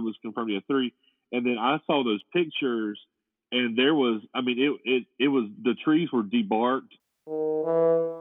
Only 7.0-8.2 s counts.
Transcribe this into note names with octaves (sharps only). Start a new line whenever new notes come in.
D#3
E3